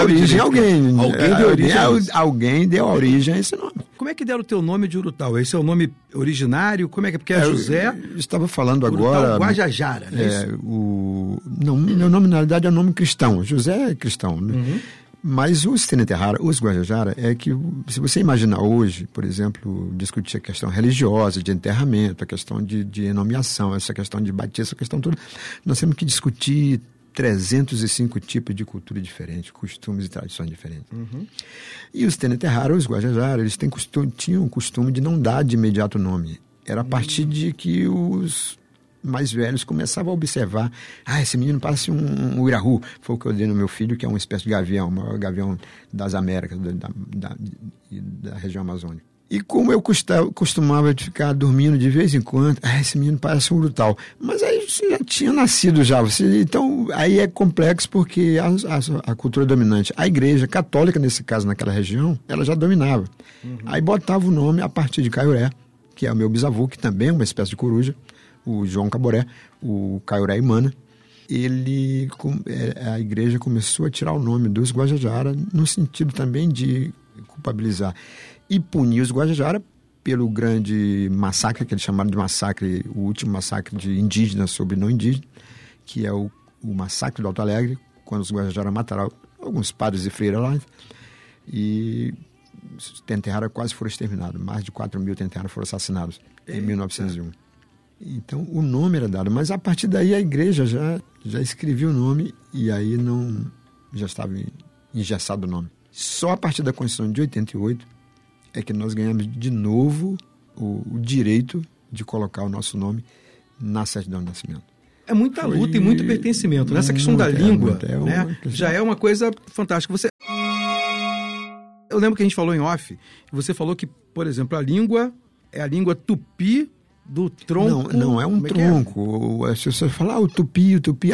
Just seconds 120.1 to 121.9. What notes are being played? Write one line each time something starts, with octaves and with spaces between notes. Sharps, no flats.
G#3 F5 C#6 D#6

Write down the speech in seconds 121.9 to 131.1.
eu lembro que a gente falou em off, você falou que, por exemplo, a língua é a língua tupi do tronco. Não, não é um é tronco. É? Se você falar ah, o tupi, o tupi,